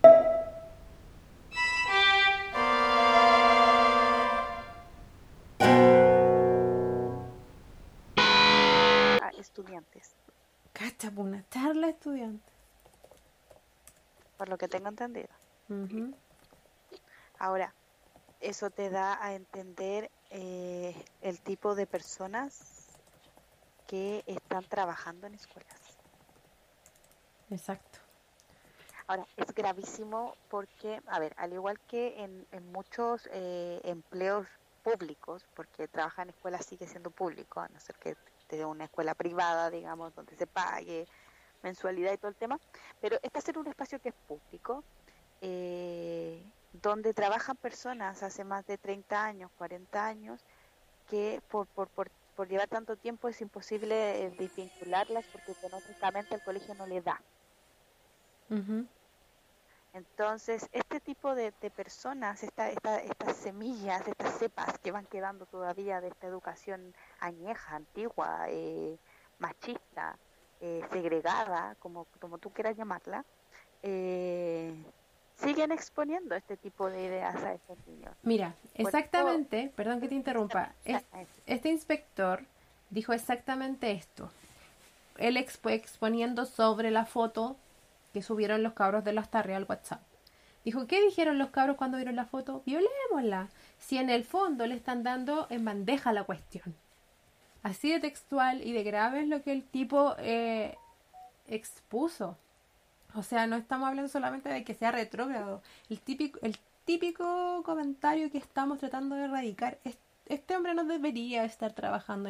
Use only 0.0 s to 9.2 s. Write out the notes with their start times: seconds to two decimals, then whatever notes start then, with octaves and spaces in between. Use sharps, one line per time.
0.04 E5
1.53 B5 E6
1.88 G4
2.54 A#3 B3 C5 D5 F5 B5
5.60 F#2 B2 C5 D#5 F#5 G5
8.18 G#3 B4